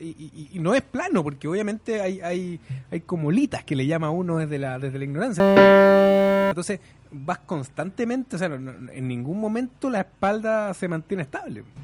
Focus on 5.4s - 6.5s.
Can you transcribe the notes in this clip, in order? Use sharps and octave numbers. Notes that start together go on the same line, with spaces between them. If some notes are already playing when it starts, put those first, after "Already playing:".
Already playing: G3
G3